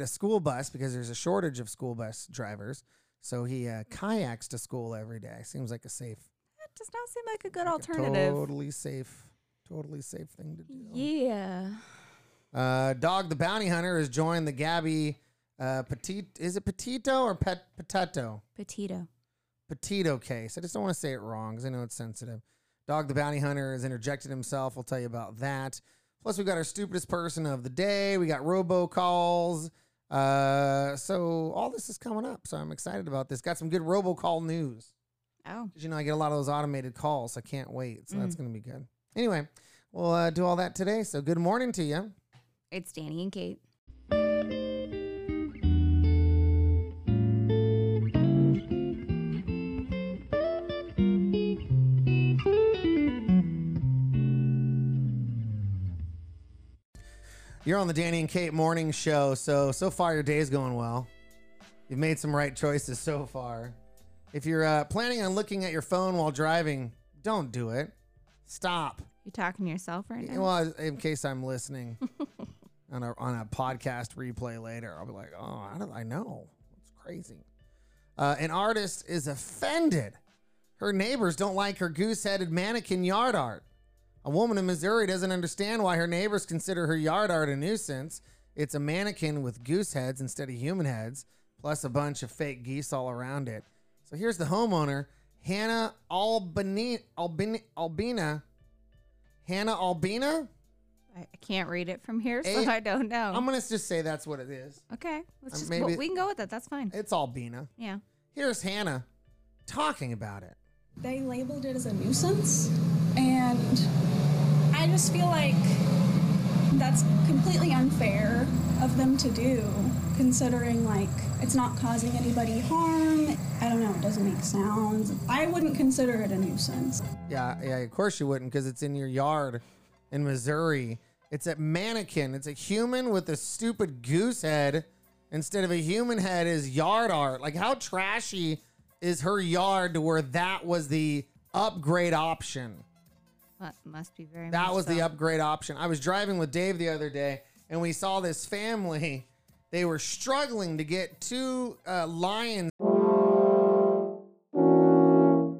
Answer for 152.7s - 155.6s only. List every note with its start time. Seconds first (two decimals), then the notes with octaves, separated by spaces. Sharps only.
152.82 F3 G3 A3
154.55 E3 A#3 C#4 D4 F#4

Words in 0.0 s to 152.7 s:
a school bus because there's a shortage of school bus drivers. So he uh, kayaks to school every day. Seems like a safe, That does not seem like a good alternative. totally safe, totally safe thing to do. Yeah. Uh, Dog the Bounty Hunter has joined the Gabby uh, Petit. Is it Petito or Pet Potato? Petito. Petito case. I just don't want to say it wrong because I know it's sensitive. Dog the Bounty Hunter has interjected himself. We'll tell you about that. Plus, we got our stupidest person of the day. We got robocalls. Uh, so all this is coming up. So I'm excited about this. Got some good robocall news. Oh. Because, you know, I get a lot of those automated calls. I can't wait. So that's going to be good. Anyway, we'll uh, do all that today. So good morning to you. It's Danny and Kate. You're on the Danny and Kate morning show. So, so far, your day's going well. You've made some right choices so far. If you're uh, planning on looking at your phone while driving, don't do it. Stop. You talking to yourself right now? Well, in case I'm listening on a, on a podcast replay later, I'll be like, oh, how did I know? It's crazy. Uh, an artist is offended. Her neighbors don't like her goose headed mannequin yard art. A woman in Missouri doesn't understand why her neighbors consider her yard art a nuisance. It's a mannequin with goose heads instead of human heads, plus a bunch of fake geese all around it. So here's the homeowner, Hannah Albini, Albini, Albina. Hannah Albina? I I can't read it from here, so I don't know. I'm going to just say that's what it is. okay. Let's Uh, just maybe- well, we can go with that. That's fine. It's Albina. Yeah. Here's Hannah talking about it. They labeled it as a nuisance, and I just feel like that's completely unfair of them to do, considering like it's not causing anybody harm. I don't know, it doesn't make sounds. I wouldn't consider it a nuisance. Yeah, yeah, of course you wouldn't because it's in your yard in Missouri. It's a mannequin. It's a human with a stupid goose head instead of a human head is yard art. Like how trashy is her yard to where that was the upgrade option? Mu- Must be very. That was the upgrade option. I was driving with Dave the other day, and we saw this family. They were struggling to get two uh, lion